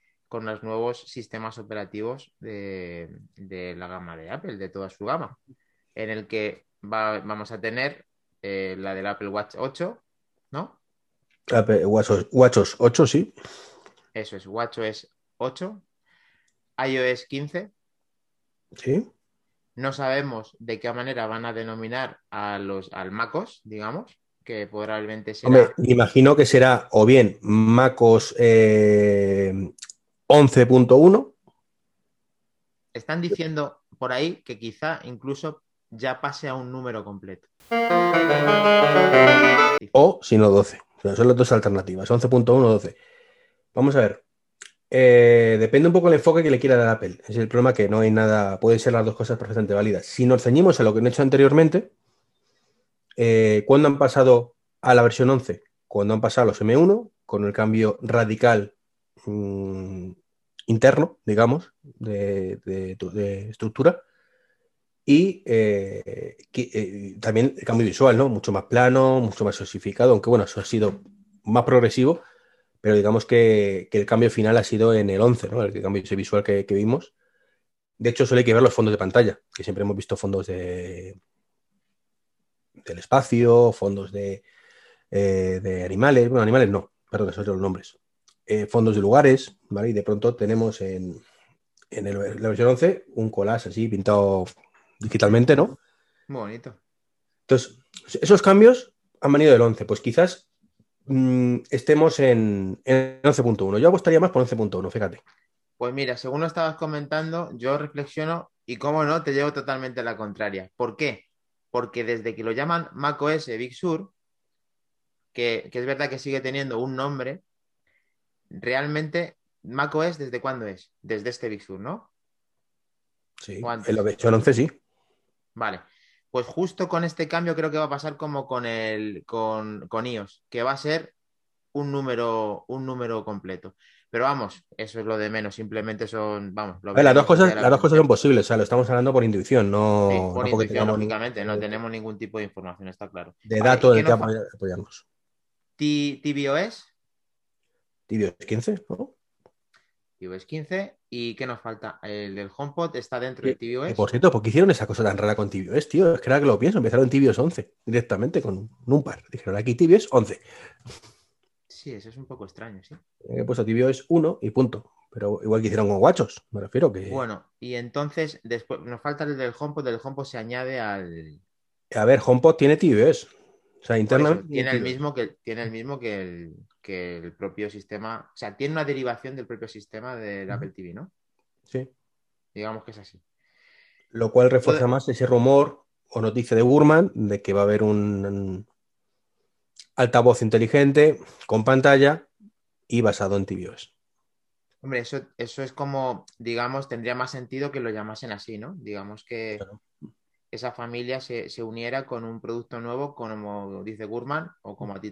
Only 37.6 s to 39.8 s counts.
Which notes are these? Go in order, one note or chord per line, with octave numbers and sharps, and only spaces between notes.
A#3
F3
E3
D3
G#3
G#3
D3
F#3
C3
D4
B3
A4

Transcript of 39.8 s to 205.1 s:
O si no 12. O sea, son las dos alternativas, 11.1 o 12. Vamos a ver. Eh, depende un poco del enfoque que le quiera dar Apple. Es el problema que no hay nada, pueden ser las dos cosas perfectamente válidas. Si nos ceñimos a lo que han hecho anteriormente, eh, ¿cuándo han pasado a la versión 11? Cuando han pasado a los M1, con el cambio radical mm, interno, digamos, de, de- estructura. Y eh, también el cambio visual, ¿no? Mucho más plano, mucho más osificado, aunque bueno, eso ha sido más progresivo, pero digamos que, que el cambio final ha sido en el 11, ¿no? El cambio visual que, que vimos. De hecho, solo hay que ver los fondos de pantalla, que siempre hemos visto fondos de, del espacio, fondos de, eh, de animales, bueno, animales no, perdón, esos son los nombres, Eh, fondos de lugares, ¿vale? Y de pronto tenemos en, en el- la versión 11 un collage así pintado digitalmente, ¿no? Bonito. Entonces, esos cambios han venido del 11. Pues quizás mm, estemos en, en 11.1. Yo apostaría más por 11.1, fíjate. Pues mira, según lo estabas comentando, yo reflexiono y cómo no, te llevo totalmente a la contraria. ¿Por qué? Porque desde que lo llaman macOS Big Sur, que, que es verdad que sigue teniendo un nombre, realmente macOS desde cuándo es? Desde este Big Sur, ¿no? Sí. O antes. En la versión 11 sí. Vale. Pues justo con este cambio creo que va a pasar como con el con, con iOS, que va a ser un número, un número completo. Pero vamos, eso es lo de menos, simplemente son, vamos, lo las dos cosas, la las dos cosas son posibles. O sea, lo estamos hablando por intuición, no, Sí, no por porque intuición, lógicamente, no tenemos ningún tipo de información, está claro. de Vale, dato ¿y del que nos apoyar- apoyarnos. T- tvOS, Tibios 15, ¿no? tvOS 15. ¿Y qué nos falta? El del HomePod está dentro de tvOS. Y por cierto, ¿por qué hicieron esa cosa tan rara con tvOS, tío? Es que era que lo pienso, empezaron tvOS 11 directamente con un par. Dijeron aquí tvOS 11. Sí, eso es un poco extraño, sí. He puesto tvOS 1 y punto. Pero igual que hicieron con guachos, me refiero que. Bueno, y entonces después nos falta el del HomePod, el HomePod se añade al. A ver, HomePod tiene tvOS. O sea, internamente. tiene, el mismo que, tiene el mismo que el, que el propio sistema. O sea, tiene una derivación del propio sistema del Apple TV, ¿no? Sí. Digamos que es así. Lo cual refuerza más ese rumor o noticia de Gurman de que va a haber un altavoz inteligente con pantalla y basado en tvOS. Hombre, eso, eso es como, digamos, tendría más sentido que lo llamasen así, ¿no? Digamos que esa familia se, uniera con un producto nuevo, como dice Gurman, o como a ti